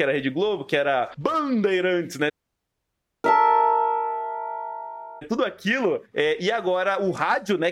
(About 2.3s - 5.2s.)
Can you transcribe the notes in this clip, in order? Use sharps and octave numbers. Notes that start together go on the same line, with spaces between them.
A#4 E5 A5